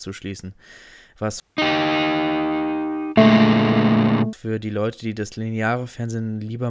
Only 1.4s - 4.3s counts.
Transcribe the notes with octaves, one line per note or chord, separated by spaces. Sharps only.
D#4 G4
A#2 D3 G#3 A3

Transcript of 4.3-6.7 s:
für die Leute, die das lineare Fernsehen lieber